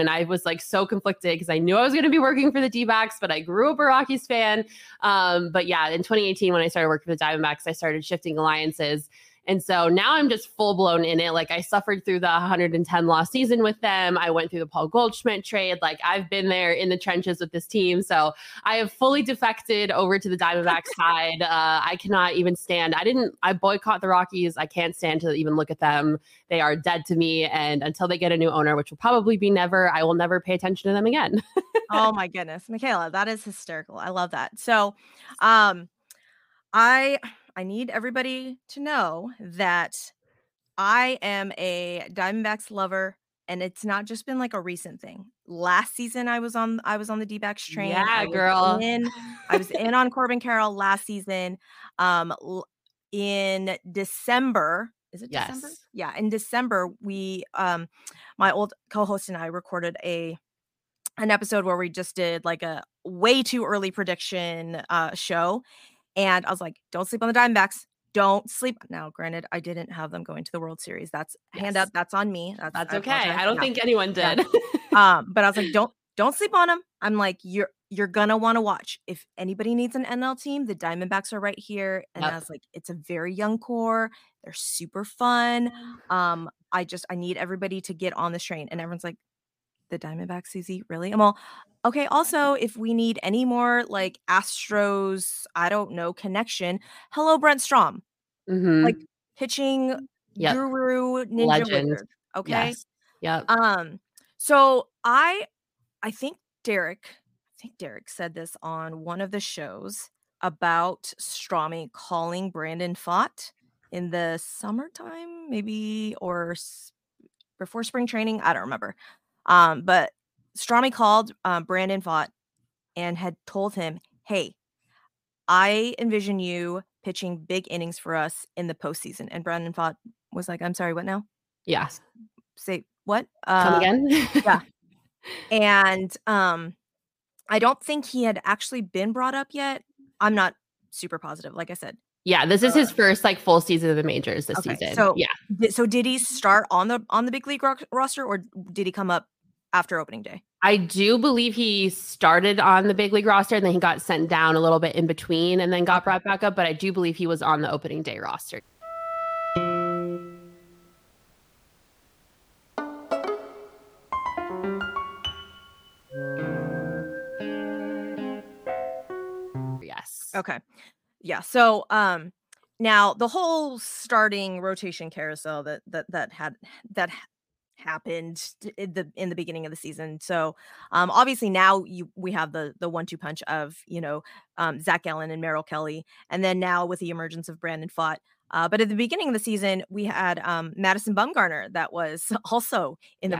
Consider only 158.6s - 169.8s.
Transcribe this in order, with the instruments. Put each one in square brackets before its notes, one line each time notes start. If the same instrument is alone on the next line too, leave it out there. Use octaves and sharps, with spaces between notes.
[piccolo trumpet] E5
[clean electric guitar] F3
[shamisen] D4
C#4 C#5 E5
F#4 G#4
[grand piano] C6
B5
F4
F#3
G3
F6
C#6
F#7
[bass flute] C#3 [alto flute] C5
[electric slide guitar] E2 D#3
[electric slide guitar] G#3 [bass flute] D4
[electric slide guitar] G#3 [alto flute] C4
[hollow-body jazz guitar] C5 E5 F#5
F#4
C3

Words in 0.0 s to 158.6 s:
And I was like so conflicted because I knew I was going to be working for the D backs, but I grew up a Rockies fan. Um, but yeah, in 2018, when I started working for the Diamondbacks, I started shifting alliances. And so now I'm just full blown in it. Like I suffered through the 110 loss season with them. I went through the Paul Goldschmidt trade. Like I've been there in the trenches with this team. So I have fully defected over to the Diamondbacks side. Uh, I cannot even stand. I didn't, I boycott the Rockies. I can't stand to even look at them. They are dead to me. And until they get a new owner, which will probably be never, I will never pay attention to them again. oh my goodness. Makayla, that is hysterical. I love that. So, um, I I need everybody to know that I am a Diamondbacks lover and it's not just been like a recent thing. Last season I was on I was on the D-backs train. Yeah, girl. In, I was in on Corbin Carroll last season. Um in December, is it yes. December? Yeah, in December we um my old co-host and I recorded a an episode where we just did like a way too early prediction uh show and I was like, don't sleep on the Diamondbacks. Don't sleep. Now, granted, I didn't have them going to the World Series. That's yes. hand up. That's on me. That's, that's I okay. I don't yeah. think anyone did. Yeah. um, but I was like, don't don't sleep on them. I'm like, you're you're gonna want to watch. If anybody needs an NL team, the Diamondbacks are right here. And yep. I was like, it's a very young core. They're super fun. Um, I just I need everybody to get on this train. And everyone's like, the Diamondbacks, Suzy? Really? I'm okay. Also, if we need any more like Astros, I don't know, connection, hello, Brent Strom. Mm-hmm. Like pitching yep. guru ninja Legend. wizard. Okay. Yes. Yep. Um, so I I think Derek, I think Derek said this on one of the shows about Stromy calling Brandon Pfaadt in the summertime, maybe or s- before spring training. I don't remember. Um, but Stromy called um, Brandon Pfaadt and had told him, "Hey, I envision you pitching big innings for us in the postseason." And Brandon Pfaadt was like, "I'm sorry, what now?" Yeah. Say what? Uh, Come again? yeah. And um, I don't think he had actually been brought up yet. I'm not super positive. Like I said, yeah, this is his uh, first like full season of the majors this okay, season. So yeah, so did he start on the on the big league ro- roster or did he come up after opening day. I do believe he started on the big league roster and then he got sent down a little bit in between and then got brought back up. But I do believe he was on the opening day roster.